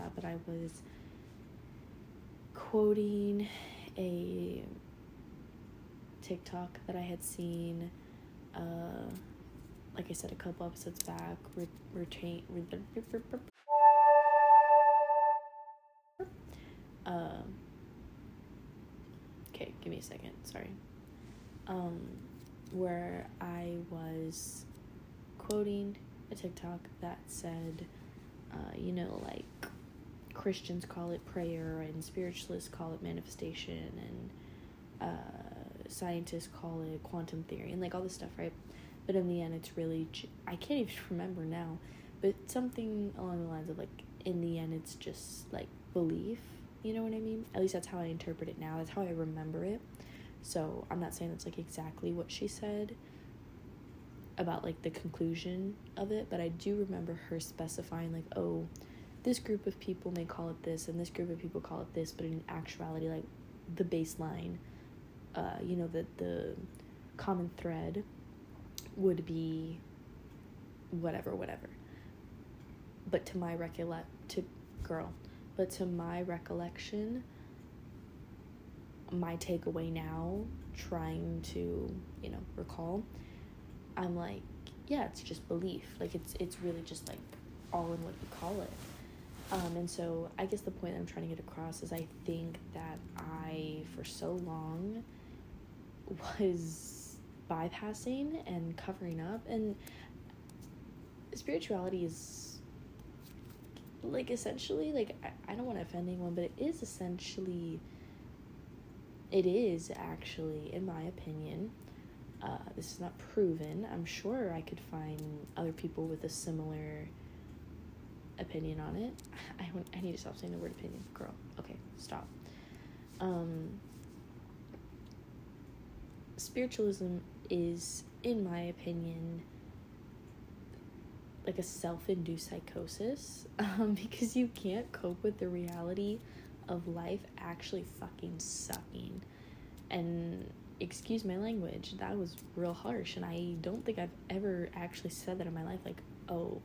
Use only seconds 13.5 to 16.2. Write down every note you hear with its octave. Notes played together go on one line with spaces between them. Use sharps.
D5 A5